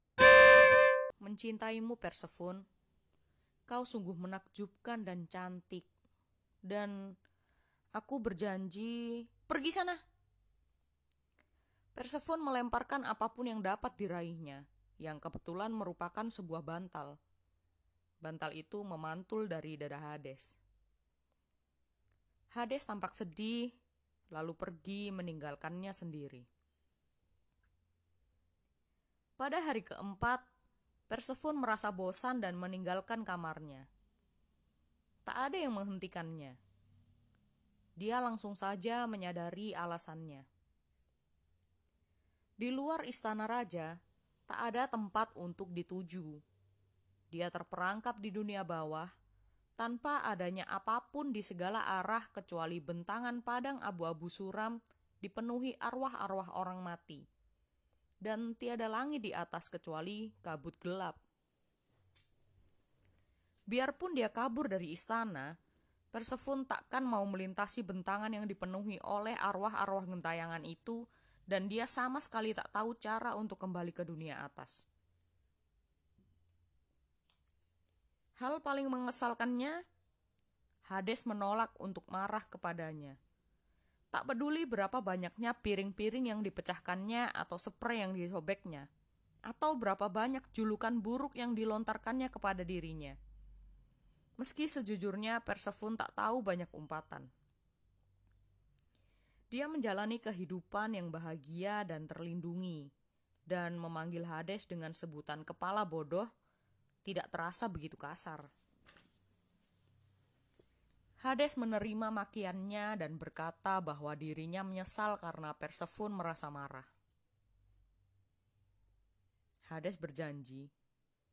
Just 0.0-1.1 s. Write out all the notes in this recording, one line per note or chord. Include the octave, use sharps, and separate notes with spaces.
C5 D5